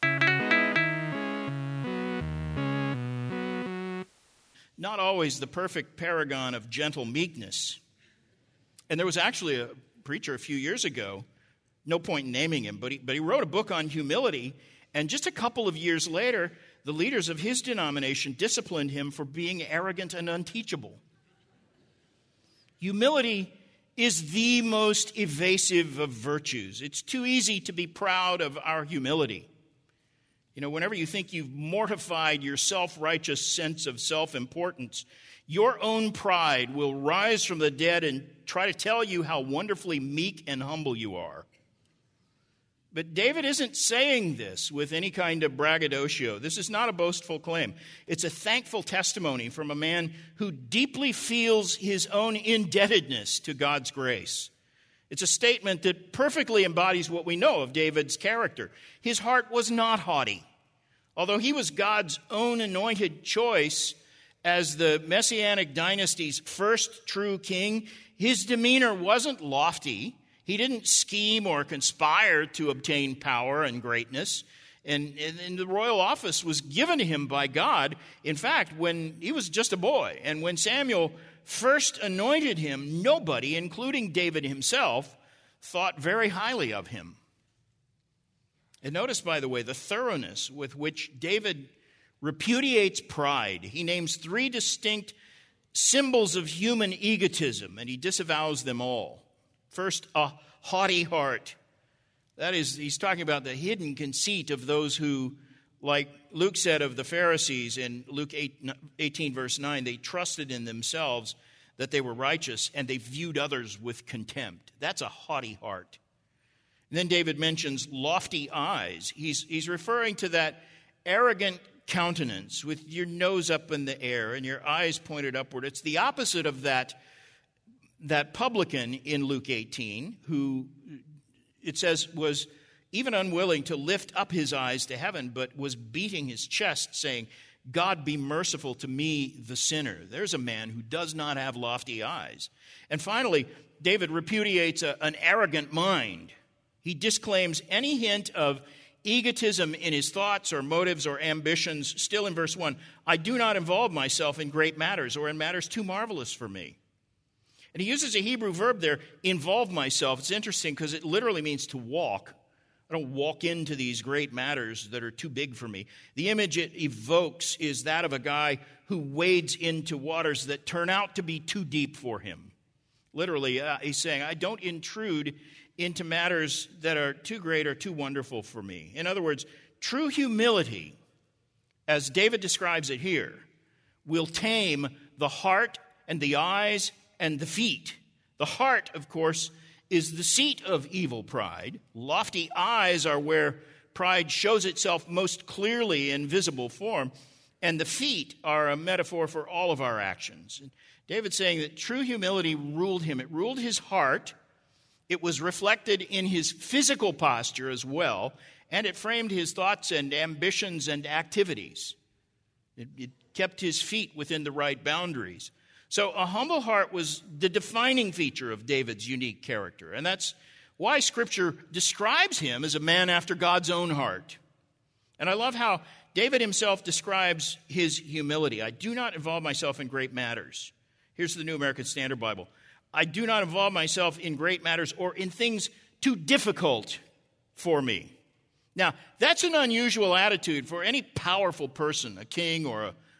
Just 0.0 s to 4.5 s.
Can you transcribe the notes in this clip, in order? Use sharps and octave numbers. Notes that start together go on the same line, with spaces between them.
C#3 E4
E4
F#4
G#3 B3 D#4
E4
D#3 E4
G#3 C#4
C#3
F#3 B3
D#2
C#3 G#3 C#4
B2
F#3 B3
F#3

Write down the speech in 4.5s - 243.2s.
not always the perfect paragon of gentle meekness. And there was actually a preacher a few years ago, no point in naming him, but he, but he wrote a book on humility. And just a couple of years later, the leaders of his denomination disciplined him for being arrogant and unteachable. Humility is the most evasive of virtues. It's too easy to be proud of our humility. You know, whenever you think you've mortified your self righteous sense of self importance, your own pride will rise from the dead and try to tell you how wonderfully meek and humble you are. But David isn't saying this with any kind of braggadocio. This is not a boastful claim. It's a thankful testimony from a man who deeply feels his own indebtedness to God's grace. It's a statement that perfectly embodies what we know of David's character. His heart was not haughty. Although he was God's own anointed choice as the Messianic dynasty's first true king, his demeanor wasn't lofty. He didn't scheme or conspire to obtain power and greatness. And, and, the royal office was given to him by God, in fact, when he was just a boy. And when Samuel first anointed him, nobody, including David himself, thought very highly of him. And notice, by the way, the thoroughness with which David repudiates pride. He names three distinct symbols of human egotism, and he disavows them all. First, a haughty heart. That is, he's talking about the hidden conceit of those who like Luke said of the Pharisees in Luke 8, 18, verse 9, they trusted in themselves that they were righteous and they viewed others with contempt. That's a haughty heart. And then David mentions lofty eyes. He's, he's referring to that arrogant countenance with your nose up in the air and your eyes pointed upward. It's the opposite of that, that publican in Luke 18 who it says was even unwilling to lift up his eyes to heaven, but was beating his chest, saying, God be merciful to me, the sinner. There's a man who does not have lofty eyes. And finally, David repudiates a, an arrogant mind. He disclaims any hint of egotism in his thoughts or motives or ambitions. Still in verse 1, I do not involve myself in great matters or in matters too marvelous for me. And he uses a Hebrew verb there, involve myself. It's interesting because it literally means to walk I don't walk into these great matters that are too big for me. The image it evokes is that of a guy who wades into waters that turn out to be too deep for him. Literally, uh, he's saying, I don't intrude into matters that are too great or too wonderful for me. In other words, true humility, as David describes it here, will tame the heart and the eyes and the feet. The heart, of course, is the seat of evil pride. Lofty eyes are where pride shows itself most clearly in visible form. And the feet are a metaphor for all of our actions. David's saying that true humility ruled him. It ruled his heart. It was reflected in his physical posture as well, and it framed his thoughts and ambitions and activities. It, it kept his feet within the right boundaries. So a humble heart was the defining feature of David's unique character, and that's why Scripture describes him as a man after God's own heart. And I love how David himself describes his humility. I do not involve myself in great matters. Here's the New American Standard Bible. I do not involve myself in great matters or in things too difficult for me. Now, that's an unusual attitude for any powerful person, a king or a,